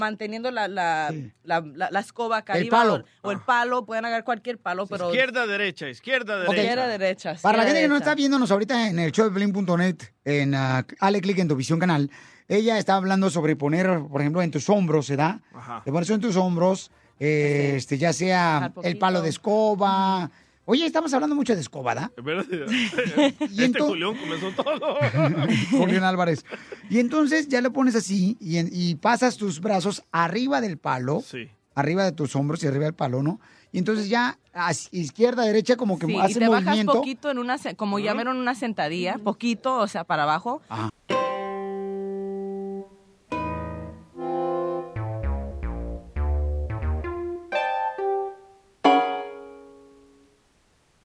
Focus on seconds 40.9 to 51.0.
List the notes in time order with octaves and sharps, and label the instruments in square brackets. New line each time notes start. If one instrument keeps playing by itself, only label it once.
[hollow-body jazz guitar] G3 C5
[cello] E2 A2 [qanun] D#4 [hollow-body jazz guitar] B4
[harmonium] E3 C4 F4
[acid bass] A2
C#2
A#1
D2
A2
D#2
F4
[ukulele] C5 D5 D#5 [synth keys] G5 A5
[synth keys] G4
[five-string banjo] C#4 G#4 A#4 F#5 B5